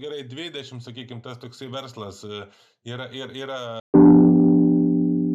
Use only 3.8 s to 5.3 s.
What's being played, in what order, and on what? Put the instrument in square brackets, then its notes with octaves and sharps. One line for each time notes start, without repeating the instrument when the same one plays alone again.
[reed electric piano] F3 B3 D4 G4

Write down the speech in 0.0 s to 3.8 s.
gerai, 20, sakykime, tas toksai verslas e, yra, yra, yra